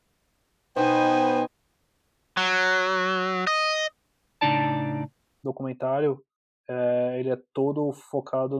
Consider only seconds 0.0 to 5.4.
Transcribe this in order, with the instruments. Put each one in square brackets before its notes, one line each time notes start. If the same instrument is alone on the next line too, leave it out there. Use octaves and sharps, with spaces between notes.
[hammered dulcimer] B2 [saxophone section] B3 C5 [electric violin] D#4 G#5 [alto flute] G5
[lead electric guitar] F#3
D#5
[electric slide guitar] A2 C#3 D4 D#4 D5 A5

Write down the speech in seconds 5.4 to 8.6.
documentário, é, ele é todo focado